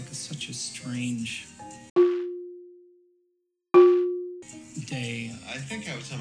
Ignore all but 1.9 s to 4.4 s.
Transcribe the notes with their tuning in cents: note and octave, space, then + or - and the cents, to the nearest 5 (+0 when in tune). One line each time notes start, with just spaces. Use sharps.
F4 +25
F4 +40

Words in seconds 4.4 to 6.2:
day. I think I was him.